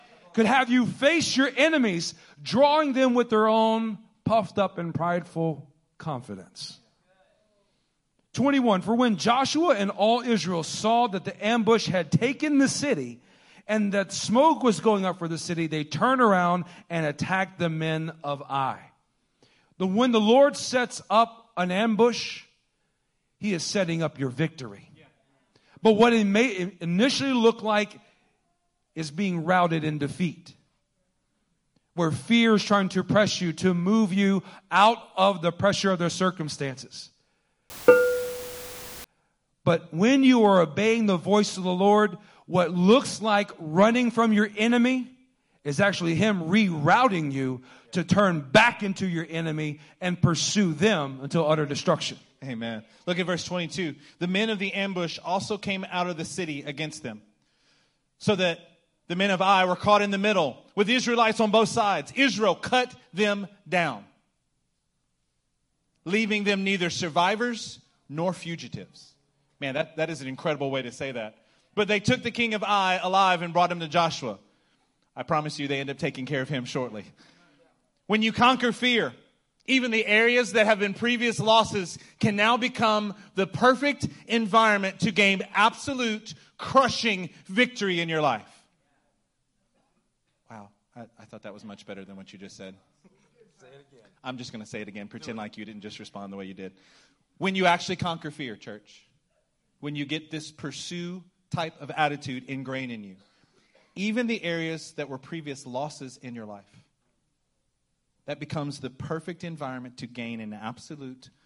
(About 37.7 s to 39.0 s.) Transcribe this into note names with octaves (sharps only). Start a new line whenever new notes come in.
B4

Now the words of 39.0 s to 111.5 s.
But when you are obeying the voice of the Lord, what looks like running from your enemy is actually Him rerouting you to turn back into your enemy and pursue them until utter destruction. Amen. Look at verse 22. The men of the ambush also came out of the city against them. So that the men of Ai were caught in the middle with the Israelites on both sides. Israel cut them down, leaving them neither survivors nor fugitives. Man, that, that is an incredible way to say that. But they took the king of Ai alive and brought him to Joshua. I promise you, they end up taking care of him shortly. When you conquer fear, even the areas that have been previous losses can now become the perfect environment to gain absolute crushing victory in your life. Wow, I, I thought that was much better than what you just said. Say it again. I'm just going to say it again. Pretend like you didn't just respond the way you did. When you actually conquer fear, church, when you get this pursue type of attitude ingrained in you. Even the areas that were previous losses in your life. That becomes the perfect environment to gain an absolute,